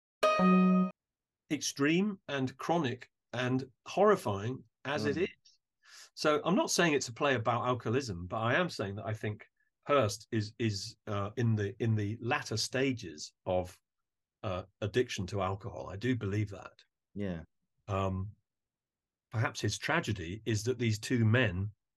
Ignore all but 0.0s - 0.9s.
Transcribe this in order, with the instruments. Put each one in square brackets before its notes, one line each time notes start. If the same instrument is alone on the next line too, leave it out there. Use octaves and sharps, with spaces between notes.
[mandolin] D#5
[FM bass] F#3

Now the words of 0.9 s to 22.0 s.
extreme and chronic and horrifying as it Mm. is. So I'm not saying it's a play about alcoholism, but I am saying that I think Hirst is is uh, in the in the latter stages of uh, addiction to alcohol. I do believe that. Yeah. Um, perhaps his tragedy is that these two men